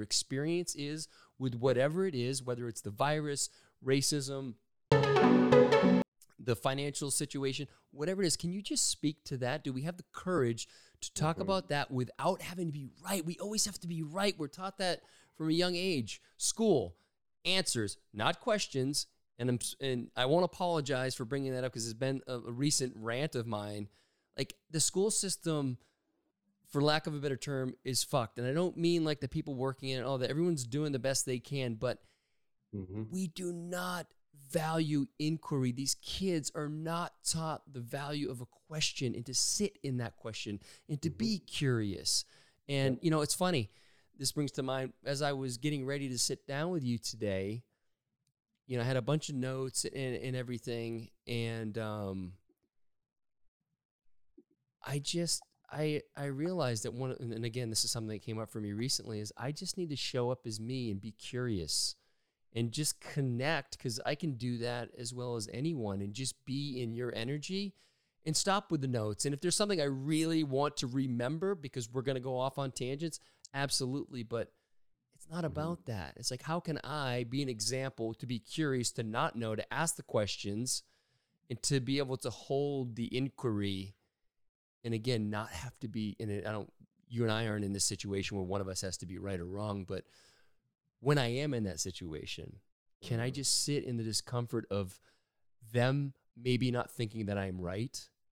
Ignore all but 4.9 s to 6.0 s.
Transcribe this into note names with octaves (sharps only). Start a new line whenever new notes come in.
C#3 A4
G#4
F#4 A4
F#3 B3 D4
C#3 G#4 B4
A4 C#5
F#3 B3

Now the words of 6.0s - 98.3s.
the financial situation, whatever it is? Can you just speak to that? Do we have the courage to talk mm-hmm. about that without having to be right? We always have to be right. We're taught that from a young age. School, answers, not questions. And I'm and I won't apologize for bringing that up because it's been a, a recent rant of mine. Like the school system, for lack of a better term, is fucked. And I don't mean like the people working in it, oh, that everyone's doing the best they can, but mm-hmm. we do not value inquiry. These kids are not taught the value of a question and to sit in that question and to mm-hmm. be curious. And, you know, it's funny. This brings to mind as I was getting ready to sit down with you today, you know, I had a bunch of notes and, and everything. And um, I just, I, I realized that one, and again, this is something that came up for me recently, is I just need to show up as me and be curious and just connect because I can do that as well as anyone and just be in your energy and stop with the notes. And if there's something I really want to remember because we're going to go off on tangents, absolutely. But it's not mm-hmm. about that. It's like, how can I be an example to be curious, to not know, to ask the questions, and to be able to hold the inquiry, and again, not have to be in it. I don't. You and I aren't in this situation where one of us has to be right or wrong, but when I am in that situation, can I mm-hmm. just sit in the discomfort of them maybe not thinking that I'm right?